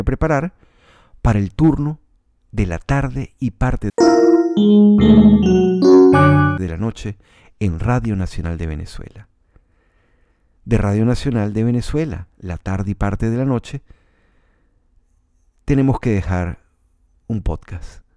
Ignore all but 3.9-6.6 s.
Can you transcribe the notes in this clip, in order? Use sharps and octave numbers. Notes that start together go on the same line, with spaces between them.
E4 F4 A#4
G#3
D#2 B2 G#3 A3
F#3 F#4
C#4 F#4
F#2 D3 C#5 G#5 D6 F#6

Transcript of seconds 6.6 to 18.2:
de la noche en Radio Nacional de Venezuela. De Radio Nacional de Venezuela, la tarde y parte de la noche, tenemos que dejar un podcast,